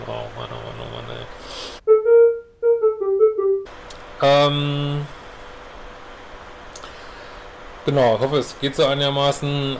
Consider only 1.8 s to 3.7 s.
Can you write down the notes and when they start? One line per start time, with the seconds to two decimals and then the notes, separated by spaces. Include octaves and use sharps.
1.87 A4
2.05 A#4
2.62 A#4
2.81 A4
3.00 G4
3.19 A4
3.38 G4